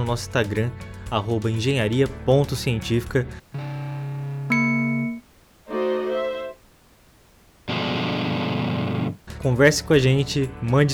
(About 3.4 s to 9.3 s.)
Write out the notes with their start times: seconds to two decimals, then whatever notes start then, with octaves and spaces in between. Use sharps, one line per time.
3.54 C#3 D5
4.50 A#3 C#7
5.69 A3 D#4 F#4 C5 D5 D#5
6.08 C5 E5
7.69 G2 B2 D3 F3 G#3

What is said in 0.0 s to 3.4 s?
nosso Instagram, engenharia.científica.